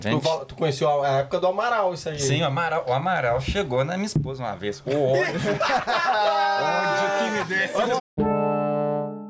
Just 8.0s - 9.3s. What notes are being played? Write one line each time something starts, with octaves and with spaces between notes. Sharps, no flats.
D3 G#3 A4